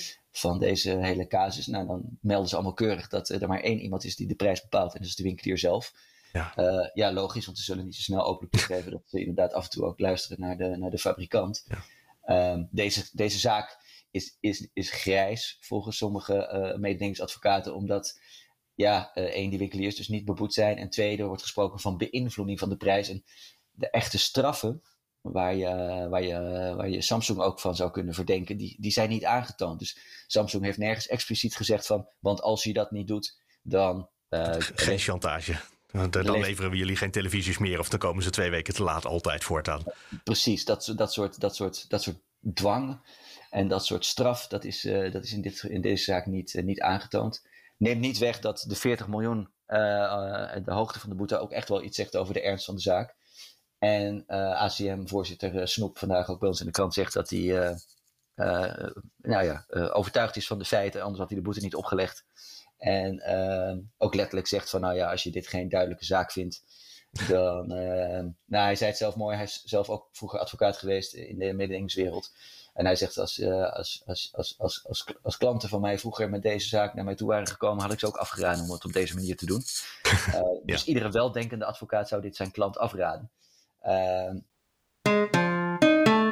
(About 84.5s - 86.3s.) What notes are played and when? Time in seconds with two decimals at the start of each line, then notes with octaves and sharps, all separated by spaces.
85.06 G#3
85.34 F3
85.82 D#4
86.06 A3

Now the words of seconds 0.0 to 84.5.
van deze hele casus. Nou, dan melden ze allemaal keurig dat er maar één iemand is die de prijs bepaalt en dat is de winkelier zelf. Ja. ja, logisch, want ze zullen niet zo snel openlijk toegeven dat ze inderdaad af en toe ook luisteren naar de, naar de fabrikant. Ja. Ehm, deze, deze zaak is, is, is grijs volgens sommige uh, mededingingsadvocaten, omdat ja, één, die winkeliers dus niet beboet zijn. En twee, er wordt gesproken van beïnvloeding van de prijs. En de echte straffen, waar je, waar je, waar je Samsung ook van zou kunnen verdenken, die, die zijn niet aangetoond. Dus Samsung heeft nergens expliciet gezegd van, want als je dat niet doet, dan... Uh, Geen chantage. Dan, dan leveren we jullie geen televisies meer of dan komen ze twee weken te laat altijd voortaan. Precies, dat, dat, soort, dat, soort, dat soort dwang en dat soort straf, dat is, uh, dat is in, dit, in deze zaak niet, uh, niet aangetoond. Neemt niet weg dat de 40 miljoen, uh, de hoogte van de boete, ook echt wel iets zegt over de ernst van de zaak. En ACM-voorzitter Snoep vandaag ook bij ons in de krant zegt dat hij nou ja, overtuigd is van de feiten, anders had hij de boete niet opgelegd. En ook letterlijk zegt van nou ja, als je dit geen duidelijke zaak vindt, dan, nou hij zei het zelf mooi, hij is zelf ook vroeger advocaat geweest in de mededingingswereld. En hij zegt, als, uh, als, als, als, als, als, als klanten van mij vroeger met deze zaak naar mij toe waren gekomen, had ik ze ook afgeraden om het op deze manier te doen. Ja. Dus iedere weldenkende advocaat zou dit zijn klant afraden. Uh,